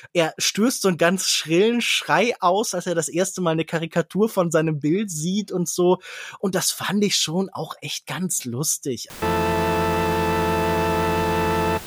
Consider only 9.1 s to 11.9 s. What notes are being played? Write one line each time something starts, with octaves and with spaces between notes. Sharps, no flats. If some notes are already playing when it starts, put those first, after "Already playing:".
F2 E3 A3 A4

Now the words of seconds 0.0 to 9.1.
er stößt so einen ganz schrillen Schrei aus, als er das erste Mal eine Karikatur von seinem Bild sieht und so und das fand ich schon auch echt ganz lustig.